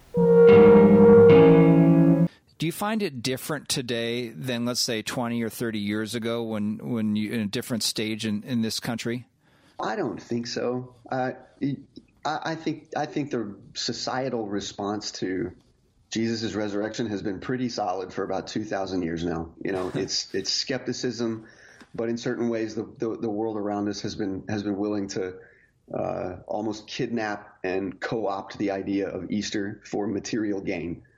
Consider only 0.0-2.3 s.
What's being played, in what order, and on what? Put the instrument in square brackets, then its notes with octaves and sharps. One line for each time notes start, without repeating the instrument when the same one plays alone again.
[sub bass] F3 [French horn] A#4
[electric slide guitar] G#2 G3
E3 C#4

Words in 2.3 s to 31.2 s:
do you find it different today than, let's say, 20 or 30 years ago when, when you in a different stage in, in this country? I don't think so. Uh, I, think I think the societal response to Jesus' resurrection has been pretty solid for about two thousand years now. You know, it's it's skepticism, but in certain ways, the, the, the world around us has been has been willing to uh, almost kidnap and co-opt the idea of Easter for material gain.